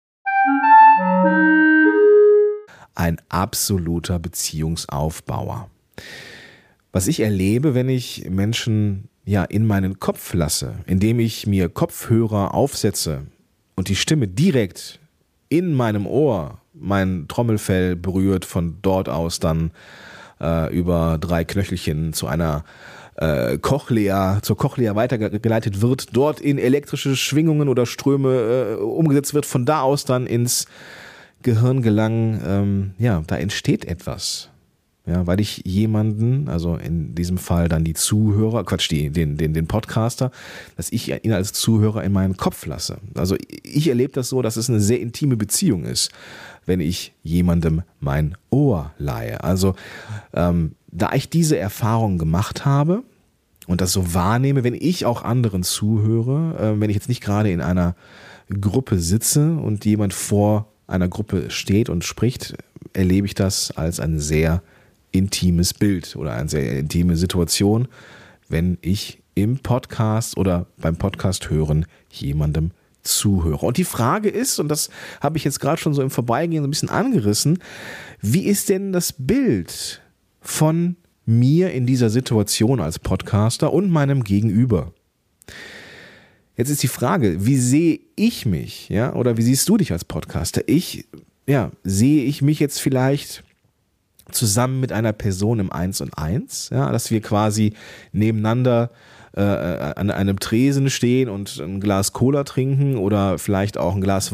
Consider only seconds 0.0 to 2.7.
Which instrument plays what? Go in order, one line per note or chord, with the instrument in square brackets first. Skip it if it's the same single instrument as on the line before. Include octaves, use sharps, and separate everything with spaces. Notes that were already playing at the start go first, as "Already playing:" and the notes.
[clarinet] G5
C#4
A5
F#3
D#4
G#4